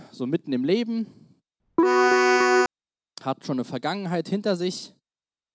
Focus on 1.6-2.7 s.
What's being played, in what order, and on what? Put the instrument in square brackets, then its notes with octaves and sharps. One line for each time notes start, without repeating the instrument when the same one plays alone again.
[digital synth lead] E4
[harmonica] B3 [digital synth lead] F#4
[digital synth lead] F#4
F#4